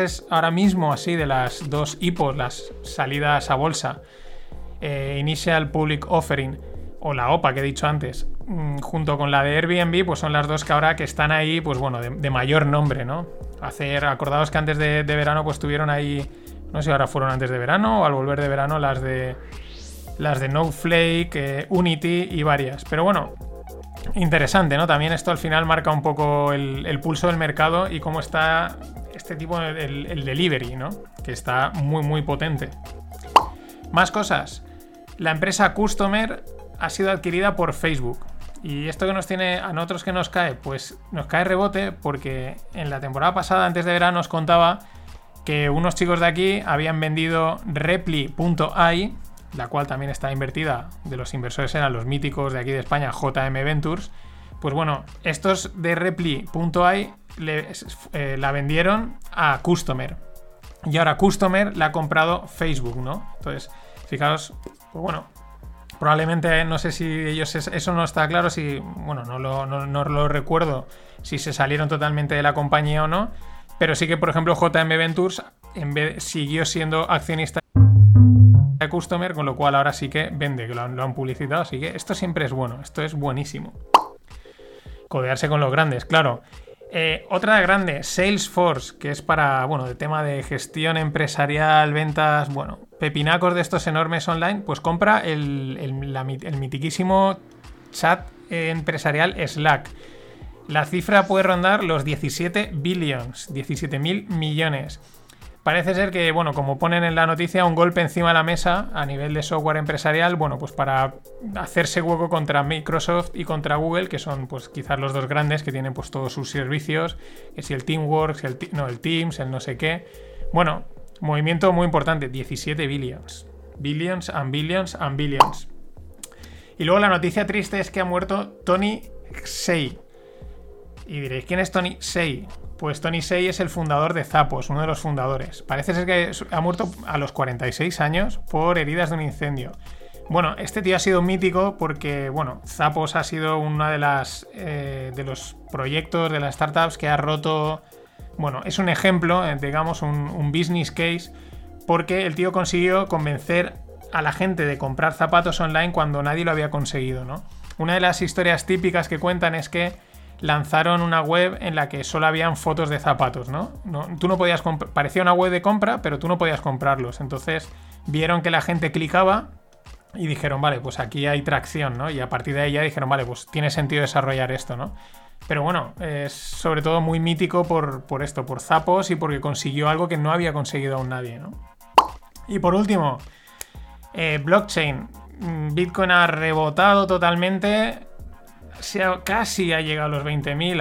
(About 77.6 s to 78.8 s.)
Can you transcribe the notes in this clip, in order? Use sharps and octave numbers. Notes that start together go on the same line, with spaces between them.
G#2 C4
G#2
G#2 B3
G#2
C#3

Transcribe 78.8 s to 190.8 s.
de Customer con lo cual ahora sí que vende lo han publicitado así que esto siempre es bueno esto es buenísimo. Codearse con los grandes claro eh, otra grande, Salesforce, que es para, bueno, de tema de gestión empresarial, ventas, bueno, pepinacos de estos enormes online, pues compra el, el, mitiquísimo chat empresarial Slack. La cifra puede rondar los 17 billions, 17 mil millones. Parece ser que, bueno, como ponen en la noticia, un golpe encima de la mesa a nivel de software empresarial, bueno, pues para hacerse hueco contra Microsoft y contra Google, que son pues quizás los dos grandes que tienen pues todos sus servicios, que si el Teamworks, el, no, el Teams, el no sé qué. Bueno, movimiento muy importante, 17 billions. Billions and billions and billions. Y luego la noticia triste es que ha muerto Tony Sei. Y diréis, ¿quién es Tony Sei? Pues Tony Sei es el fundador de Zappos, uno de los fundadores. Parece ser que ha muerto a los 46 años por heridas de un incendio. Bueno, este tío ha sido mítico porque, bueno, Zappos ha sido uno de, las, eh, de los proyectos de las startups que ha roto. Bueno, es un ejemplo, eh, digamos, un, un business case, porque el tío consiguió convencer a la gente de comprar zapatos online cuando nadie lo había conseguido, ¿no? Una de las historias típicas que cuentan es que lanzaron una web en la que solo habían fotos de zapatos, ¿no? tú no podías parecía una web de compra, pero tú no podías comprarlos. Entonces vieron que la gente clicaba y dijeron, vale, pues aquí hay tracción, ¿no? Y a partir de ahí ya dijeron, vale, pues tiene sentido desarrollar esto, ¿no? Pero bueno, es sobre todo muy mítico por, esto, por zapos y porque consiguió algo que no había conseguido aún nadie, ¿no? Y por último, eh, blockchain. Mm, Bitcoin ha rebotado totalmente casi ha llegado a los 20.000